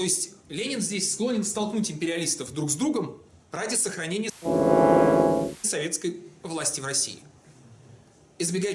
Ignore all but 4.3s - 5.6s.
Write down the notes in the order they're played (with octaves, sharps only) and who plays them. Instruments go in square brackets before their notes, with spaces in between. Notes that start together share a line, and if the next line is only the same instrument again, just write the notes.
[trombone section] G#1 D2 E3 F3 C#4